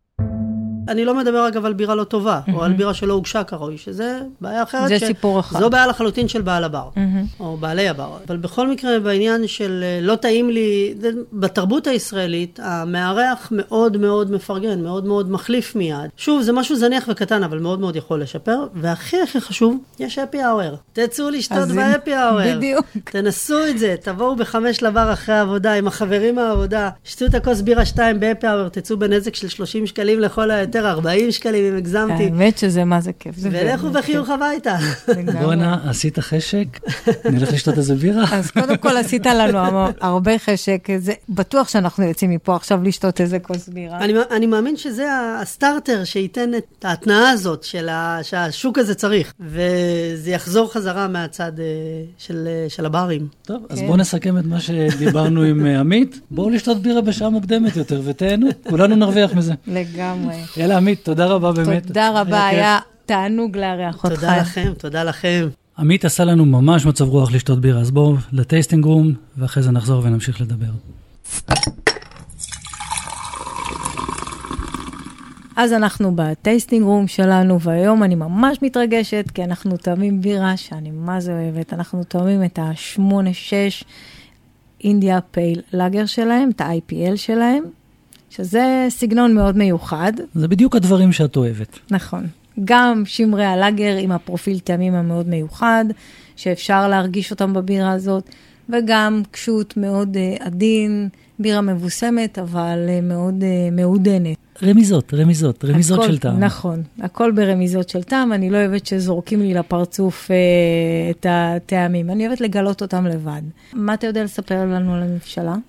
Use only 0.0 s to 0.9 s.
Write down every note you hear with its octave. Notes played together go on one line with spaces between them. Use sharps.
G#2 A3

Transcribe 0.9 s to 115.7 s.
אני לא מדבר אגב על בירה לא טובה, או על בירה שלא הוגשה כראוי, שזה בעיה אחרת. זה ש- סיפור אחד. זו בעיה לחלוטין של בעל הבר, או בעלי הבר. אבל בכל מקרה, בעניין של אה, לא טעים לי, בתרבות הישראלית, המארח מאוד מאוד מפרגן, מאוד מאוד מחליף מיד. שוב, זה משהו זניח וקטן, אבל מאוד מאוד יכול לשפר. והכי הכי חשוב, יש happy hour. תצאו לשתות ב-happy hour. בדיוק. תנסו את זה, תבואו בחמש לבר אחרי העבודה עם החברים מהעבודה, שתו את הכוס בירה שתיים ב-happy hour, תצאו בנזק של 30 שקלים לכל היותר, 40 שקלים אם הגזמתי. האמת שזה מה זה כיף. ולכו בחיוך הביתה. בואנה, עשית חשק? נלך לשתות איזה בירה? אז קודם כל עשית לנו הרבה חשק, זה בטוח שאנחנו יוצאים מפה עכשיו לשתות איזה כוס בירה. אני, אני מאמין שזה הסטארטר שייתן את ההתנאה הזאת שהשוק הזה צריך, וזה יחזור חזרה מהצד אה, של, אה, של הברים. טוב, אז כן. בואו נסכם את מה שדיברנו עם אה, עמית. בואו לשתות בירה בשעה מוקדמת יותר ותהנו, כולנו נרוויח מזה. לגמרי. יאללה, עמית, תודה רבה באמת. תודה רבה. היה תענוג לארח אותך. תודה לכם, תודה לכם. עמית עשה לנו ממש מצב רוח לשתות בירה, אז בואו לטייסטינג רום, ואחרי זה נחזור ונמשיך לדבר. אז אנחנו בטייסטינג רום שלנו, והיום אני ממש מתרגשת, כי אנחנו תואמים בירה שאני מה זה אוהבת. אנחנו תואמים את ה-8-6 אינדיה פייל לאגר שלהם, את ה-IPL שלהם, שזה סגנון מאוד מיוחד. זה בדיוק הדברים שאת אוהבת. נכון. גם שמרי הלאגר עם הפרופיל טעמים המאוד מיוחד, שאפשר להרגיש אותם בבירה הזאת, וגם קשות מאוד uh, עדין, בירה מבוסמת, אבל uh, מאוד uh, מעודנת. רמיזות, רמיזות, רמיזות הכל- של טעם. נכון, הכל ברמיזות של טעם. אני לא אוהבת שזורקים לי לפרצוף uh, את הטעמים, אני אוהבת לגלות אותם לבד. מה אתה יודע לספר לנו על הממשלה?